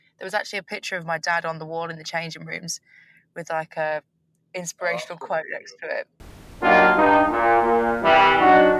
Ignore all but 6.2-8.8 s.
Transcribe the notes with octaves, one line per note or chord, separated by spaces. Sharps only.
F#3 G3 A#3 D4 D#4 F4
G2 D#4
A#2
A#2
C2 E3 G3
F#3 D4 D#4 F#4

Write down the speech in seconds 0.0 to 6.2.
there was actually a picture of my dad on the wall in the changing rooms with like a inspirational Oh, quote next to it.